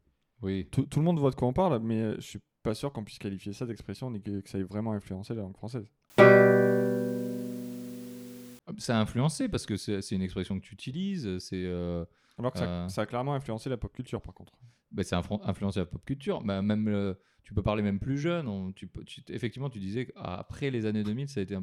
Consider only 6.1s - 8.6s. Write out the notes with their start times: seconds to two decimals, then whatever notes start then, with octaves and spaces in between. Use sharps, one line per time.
6.18 B2 G3 G4